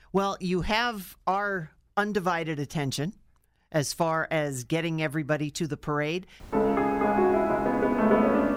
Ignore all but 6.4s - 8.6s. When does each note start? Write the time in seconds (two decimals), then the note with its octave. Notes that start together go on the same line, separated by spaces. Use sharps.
6.53 C#2 C#3 G#3 A4
6.77 G#4
7.01 C#2 C#3 G#3 G#4
7.17 F#4
7.34 E4
7.50 C#2 C#3 G#3
7.66 B3
7.82 B3
7.98 C#2 C#3 G#3 A3
8.11 B3
8.23 C#4
8.35 D4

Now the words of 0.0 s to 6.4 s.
Well, you have our undivided attention as far as getting everybody to the parade.